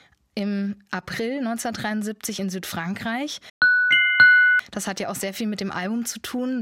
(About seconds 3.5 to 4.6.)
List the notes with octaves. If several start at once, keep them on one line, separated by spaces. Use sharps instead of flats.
F#6
C7 F#7
F#6